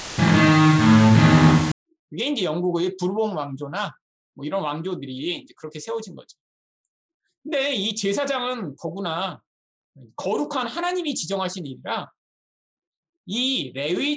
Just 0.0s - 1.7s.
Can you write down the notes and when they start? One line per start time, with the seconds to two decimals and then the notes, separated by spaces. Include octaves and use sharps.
0.18 G#2 E3
0.34 D#3
0.79 A2
1.15 E2 D#3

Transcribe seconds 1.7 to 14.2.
이게 이제 영국의 부르봉 왕조나 뭐 이런 왕조들이 이제 그렇게 세워진 거죠. 근데 이 제사장은 더구나 거룩한 하나님이 지정하신 일이라 이 레위